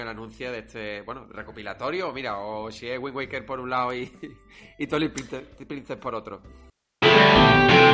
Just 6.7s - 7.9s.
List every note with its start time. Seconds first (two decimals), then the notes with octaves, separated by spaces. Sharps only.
7.03 C3 G#4 A4 B4 C#5 E5
7.15 D2 G3
7.36 A#1 B2 D#3 G4 C#5
7.56 B2
7.69 D2 C3 E3 F#3 A4 G5 G#5 A#5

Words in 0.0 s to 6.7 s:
el anuncio de este, bueno, recopilatorio, mira, o si es Wind Waker por un lado y, y Twilight Princess, Princess por otro.